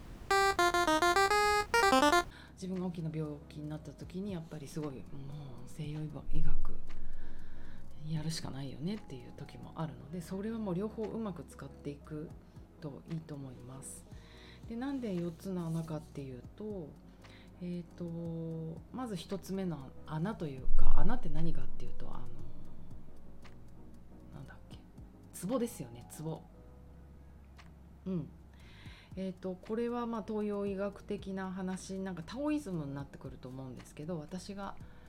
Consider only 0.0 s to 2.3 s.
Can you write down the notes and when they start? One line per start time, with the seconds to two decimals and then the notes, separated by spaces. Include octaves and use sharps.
0.31 G4
0.59 F4
0.74 F4
0.87 D#4
1.02 F4
1.16 G4
1.30 G#4
1.74 A#4
1.83 G4
1.92 C4
2.02 D4
2.12 F4